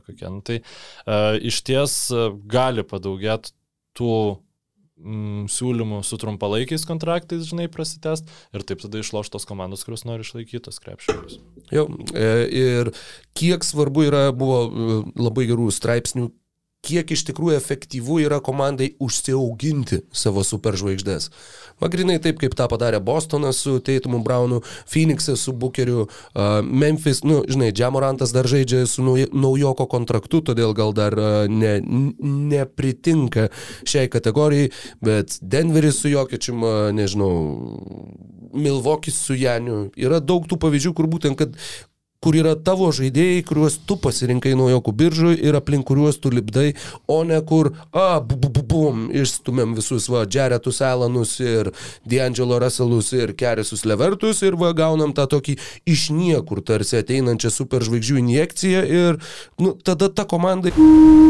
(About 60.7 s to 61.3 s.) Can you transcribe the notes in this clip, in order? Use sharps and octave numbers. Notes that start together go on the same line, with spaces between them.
D#4